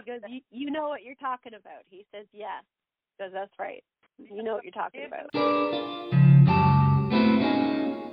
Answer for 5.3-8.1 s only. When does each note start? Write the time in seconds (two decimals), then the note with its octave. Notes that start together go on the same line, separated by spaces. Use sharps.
5.34 D4 G#4 A#4 B4 D5
5.73 F4
6.12 C#3 F3
6.46 C#2 F#2 F#3 G4 G5 A5
7.10 A3 B3 C4 E4 F#4
7.40 A#3 C#4 D#4 F4 G#4